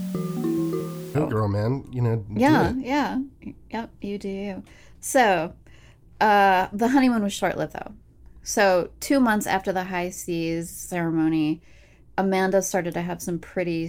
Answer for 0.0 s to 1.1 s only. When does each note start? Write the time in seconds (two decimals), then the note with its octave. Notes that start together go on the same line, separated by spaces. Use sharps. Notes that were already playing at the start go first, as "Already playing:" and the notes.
Already playing: F#3
0.15 E3 F#4
0.37 A#3
0.44 E4
0.58 E3
0.73 F#4
0.80 E3